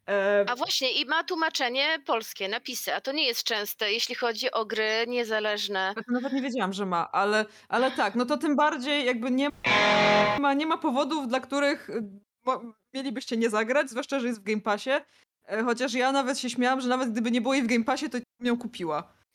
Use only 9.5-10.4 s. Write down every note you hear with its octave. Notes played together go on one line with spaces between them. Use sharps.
B2 G#3